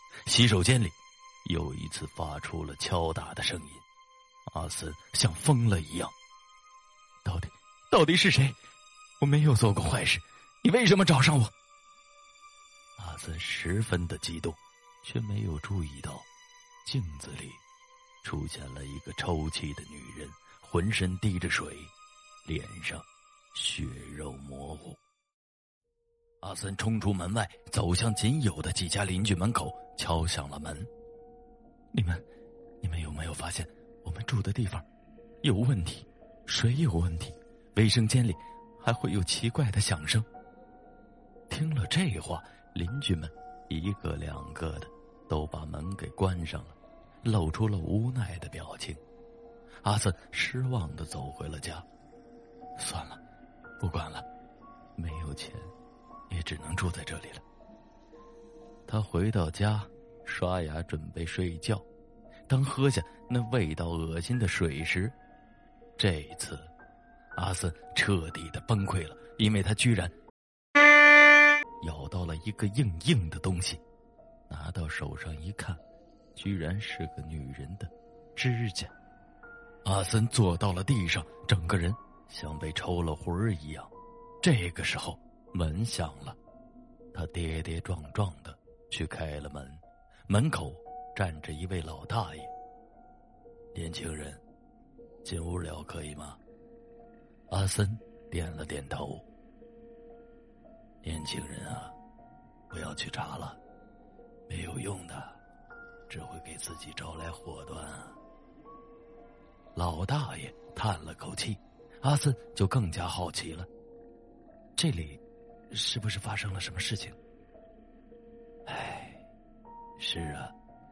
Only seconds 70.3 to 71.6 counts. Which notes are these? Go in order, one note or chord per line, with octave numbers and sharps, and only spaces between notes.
D4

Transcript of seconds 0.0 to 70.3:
洗手间里又一次发出了敲打的声音。阿森像疯了一样，到底到底是谁？我没有做过坏事，你为什么找上我？阿森十分的激动，却没有注意到镜子里出现了一个抽泣的女人，浑身滴着水，脸上血肉模糊。阿森冲出门外，走向仅有的几家邻居门口，敲响了门。你们，你们有没有发现我们住的地方有问题？水有问题，卫生间里还会有奇怪的响声。听了这话，邻居们一个两个的都把门给关上了，露出了无奈的表情。阿森失望的走回了家。算了，不管了，没有钱。也只能住在这里了。他回到家，刷牙准备睡觉。当喝下那味道恶心的水时，这一次，阿森彻底的崩溃了，因为他居然